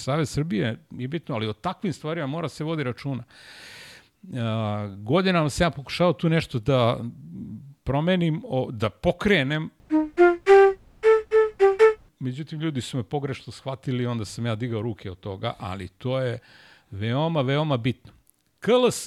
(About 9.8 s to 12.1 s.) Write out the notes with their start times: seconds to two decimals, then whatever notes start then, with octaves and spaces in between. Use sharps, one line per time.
9.91 D#4
10.18 F4
10.47 G4
11.04 A4
11.32 A4
11.60 G4
11.80 A4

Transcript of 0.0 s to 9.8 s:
savez Srbije, nije bitno, ali o takvim stvarima mora se vodi računa. Godinama sam ja pokušao tu nešto da promenim, da pokrenem,